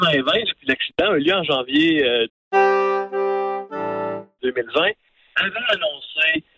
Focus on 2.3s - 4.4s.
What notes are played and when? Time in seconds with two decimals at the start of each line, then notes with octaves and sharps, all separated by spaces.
2.53 G3 C4 G4
3.12 G3 C4 G4
3.70 A2 E3 G3 D4 A4